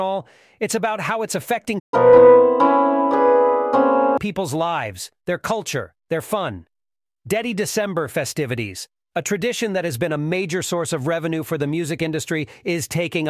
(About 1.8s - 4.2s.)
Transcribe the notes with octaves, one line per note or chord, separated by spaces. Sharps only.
B2 F3 A#4 B4
B3 C4 E4
C#4 E4
G#4 B4 D5
A#3 C4 C#4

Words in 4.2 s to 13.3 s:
people's lives, their culture, their fun. Detty December festivities, a tradition that has been a major source of revenue for the music industry, is taking